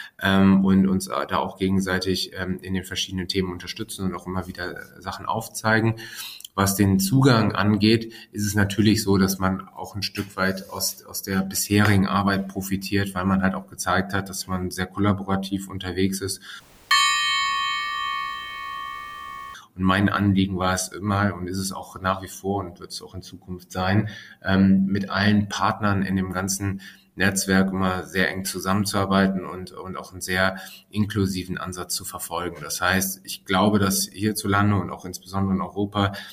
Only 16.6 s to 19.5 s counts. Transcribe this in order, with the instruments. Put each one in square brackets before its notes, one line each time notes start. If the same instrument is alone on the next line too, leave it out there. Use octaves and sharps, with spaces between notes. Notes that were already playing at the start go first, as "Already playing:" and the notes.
[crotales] C#6 D6 A6 A#6 C#7 G7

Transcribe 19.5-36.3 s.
Und mein Anliegen war es immer und ist es auch nach wie vor und wird es auch in Zukunft sein, ähm, mit allen Partnern in dem ganzen Netzwerk immer sehr eng zusammenzuarbeiten und, und auch einen sehr inklusiven Ansatz zu verfolgen. Das heißt, ich glaube, dass hierzulande und auch insbesondere in Europa